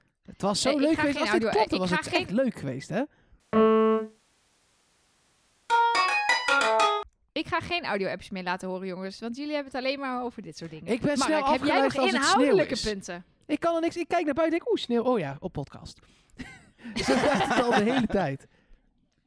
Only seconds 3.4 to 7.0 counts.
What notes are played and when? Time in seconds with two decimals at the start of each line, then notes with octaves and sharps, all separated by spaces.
3.53 A3
5.70 A#4
5.95 F#4
6.08 G#5
6.29 B5
6.48 C#4
6.61 A3
6.80 G#4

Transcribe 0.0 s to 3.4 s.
Het was zo Nee, ik leuk ga geweest. geen Als dit audio- klopt, dan ik was ga het geen- echt leuk geweest, hè?